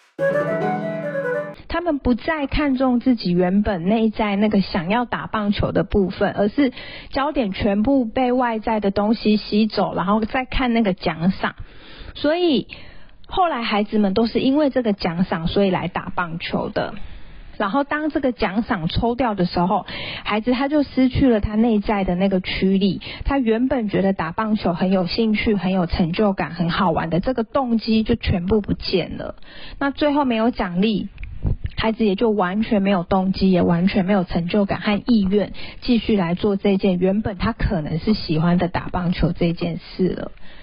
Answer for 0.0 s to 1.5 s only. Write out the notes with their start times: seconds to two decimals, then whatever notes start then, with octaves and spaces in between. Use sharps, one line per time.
0.19 E3 C#5
0.29 D3 F#3
0.33 D5
0.40 E3
0.47 D3 F#3 E5
0.61 E3 G#3 F#5
0.81 E5
1.02 D5
1.13 C#5
1.23 B4
1.33 D5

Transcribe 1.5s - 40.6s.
他们不再看重自己原本内在那个想要打棒球的部分，而是焦点全部被外在的东西吸走，然后再看那个奖赏。所以后来孩子们都是因为这个奖赏，所以来打棒球的。然后当这个奖赏抽掉的时候，孩子他就失去了他内在的那个驱力。他原本觉得打棒球很有兴趣、很有成就感、很好玩的这个动机就全部不见了。那最后没有奖励，孩子也就完全没有动机，也完全没有成就感和意愿继续来做这件原本他可能是喜欢的打棒球这件事了。